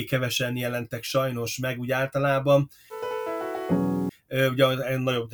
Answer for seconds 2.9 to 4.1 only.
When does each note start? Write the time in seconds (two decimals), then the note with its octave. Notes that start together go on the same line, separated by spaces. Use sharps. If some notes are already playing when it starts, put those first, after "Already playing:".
Already playing: A4 B4
3.02 B4
3.11 A4
3.26 E4
3.41 F#4
3.55 F#4
3.69 E2 B2 F#3 C#4 G#4